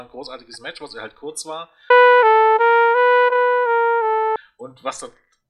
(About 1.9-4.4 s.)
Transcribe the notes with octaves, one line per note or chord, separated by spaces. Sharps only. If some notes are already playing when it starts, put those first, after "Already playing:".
Already playing: B4
A4
A#4
B4
B4
A#4
A4